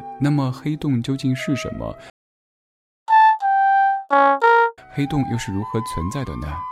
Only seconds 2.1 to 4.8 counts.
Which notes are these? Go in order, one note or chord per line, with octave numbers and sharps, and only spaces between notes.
A5
G5
C#4
A#4